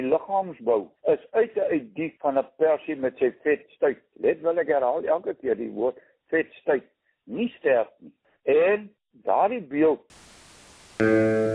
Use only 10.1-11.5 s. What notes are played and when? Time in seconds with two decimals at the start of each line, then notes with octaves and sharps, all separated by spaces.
11.00 A2